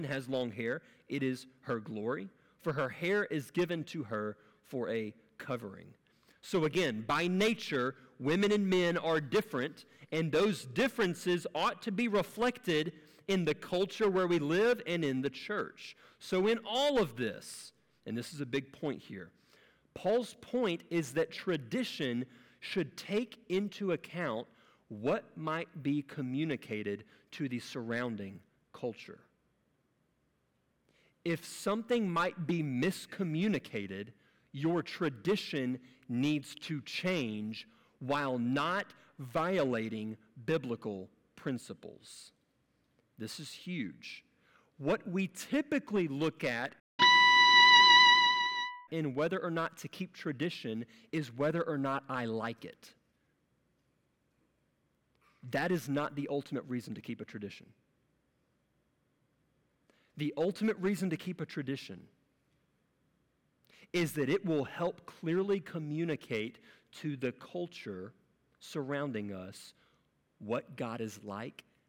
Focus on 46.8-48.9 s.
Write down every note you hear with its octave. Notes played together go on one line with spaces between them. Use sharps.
B5 B6